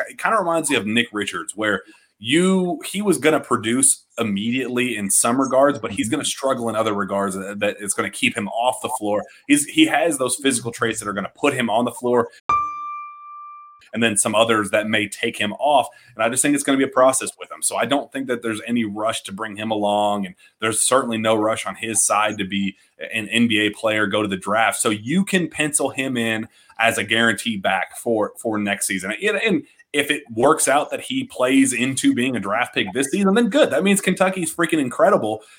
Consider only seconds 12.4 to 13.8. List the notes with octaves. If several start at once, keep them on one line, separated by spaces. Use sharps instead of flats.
D6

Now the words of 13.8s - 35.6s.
and then some others that may take him off. And I just think it's going to be a process with him. So I don't think that there's any rush to bring him along, and there's certainly no rush on his side to be an NBA player, go to the draft. So you can pencil him in as a guarantee back for for next season. And, and if it works out that he plays into being a draft pick this season, then good. That means Kentucky's freaking incredible,